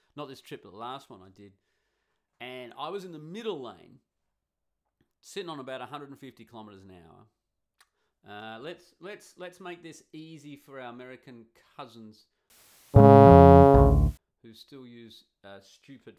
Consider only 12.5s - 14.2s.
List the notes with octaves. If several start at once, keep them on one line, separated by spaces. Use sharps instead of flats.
A2 C#3 G#3
F2 F3
A1 D2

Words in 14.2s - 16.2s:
who still use a stupid